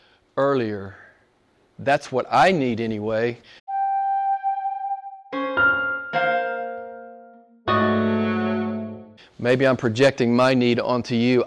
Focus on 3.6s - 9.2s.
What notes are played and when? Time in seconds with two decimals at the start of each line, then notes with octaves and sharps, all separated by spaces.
3.68 G5
5.32 C#4 C5
5.57 F6
6.13 A#3 C5 F5
7.68 G#2 F#3 A3 F#4 D5 D#5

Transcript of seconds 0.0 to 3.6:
earlier. That's what I need anyway.